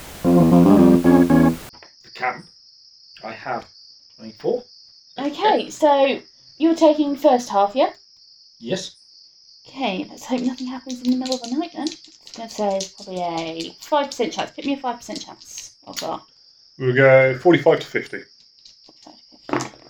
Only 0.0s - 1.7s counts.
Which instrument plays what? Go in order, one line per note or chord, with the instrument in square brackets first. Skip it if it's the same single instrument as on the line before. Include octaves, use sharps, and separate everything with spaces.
[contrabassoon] F2 [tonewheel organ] F3
[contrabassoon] E2
[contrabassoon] F2 [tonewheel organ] F3
[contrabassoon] G2
[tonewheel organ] G#3
[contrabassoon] F2 [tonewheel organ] G3
[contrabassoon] F2 [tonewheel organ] C#4
[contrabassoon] E2 [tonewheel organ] C#4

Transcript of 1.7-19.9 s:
the camp. I have 24. Okay, so you're taking first half, yeah? Yes. Okay, let's hope nothing happens in the middle of the night then. I was going to say it's probably a 5% chance. Put me a 5% chance of that. We'll go 45 to 50.